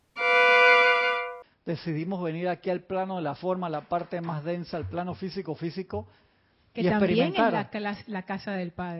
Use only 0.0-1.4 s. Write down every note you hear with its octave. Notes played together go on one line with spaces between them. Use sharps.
B4 F5 D6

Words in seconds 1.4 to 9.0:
decidimos venir aquí al plano de la forma, la parte más densa, el plano físico-físico, que también es la, la, casa del Padre.